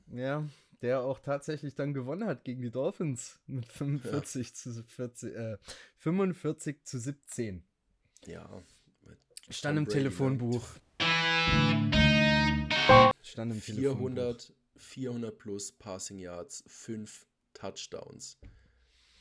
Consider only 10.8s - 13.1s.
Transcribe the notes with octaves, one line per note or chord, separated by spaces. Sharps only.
E3 E4
A2 D3
D2 E3 D#4
D#4 F#4
A#2 G3 C5 G5 C#6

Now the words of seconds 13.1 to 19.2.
Stand im Telefonbuch. 400, 400 plus Passing Yards, 5 Touchdowns.